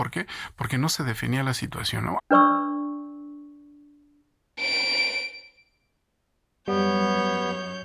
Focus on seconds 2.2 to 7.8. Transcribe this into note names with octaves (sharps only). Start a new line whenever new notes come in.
D4 B4 D5 C#6 E6
D7
F#2 G3 B3 C#5 G6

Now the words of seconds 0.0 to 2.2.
¿Por qué? Porque no se definía la situación, ¿no?